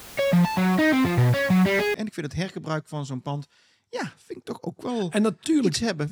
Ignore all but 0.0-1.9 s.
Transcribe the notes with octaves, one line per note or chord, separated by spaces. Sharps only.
C#5
F3
A5
F#3
D#4
C4
F3
B2
C#4
F#3
G3
G#4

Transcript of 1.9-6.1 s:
En ik vind het hergebruik van zo'n pand. Ja, vind ik toch ook wel En natuurlijk, iets hebben.